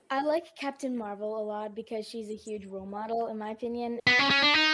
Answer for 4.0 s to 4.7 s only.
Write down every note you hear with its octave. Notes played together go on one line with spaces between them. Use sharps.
B3
C#4
C#4
D4
D#4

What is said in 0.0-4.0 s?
I like Captain Marvel a lot because she's a huge role model, in my opinion,